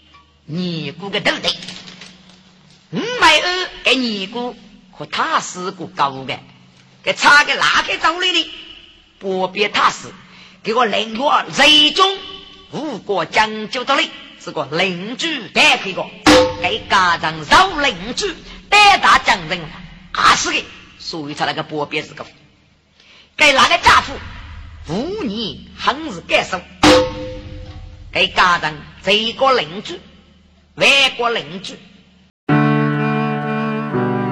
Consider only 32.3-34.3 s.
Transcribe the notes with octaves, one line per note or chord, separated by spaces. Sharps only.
D3 A3
A3
A3
B2 G3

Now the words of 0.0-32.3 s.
你估个头对。五百二给尼姑和他是个高的，给差个哪个道理的？不别他是给我领我最终无国讲究的嘞，是个邻居带开个，给家长绕邻居带大将人，还是的，所以他那个波别是个，给哪个家父五年很是感受，给家长这个邻居外国邻居。